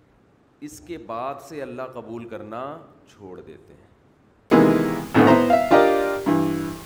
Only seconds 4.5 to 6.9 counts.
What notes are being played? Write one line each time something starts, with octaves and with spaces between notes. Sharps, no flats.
C3 D#3 E3 G#3 A#3 B3
G#1 A2 D3 B3
B3 E4 C5 A#5
E5 F5
D4 F4 G4 A#4 D5 D#5
G2 E3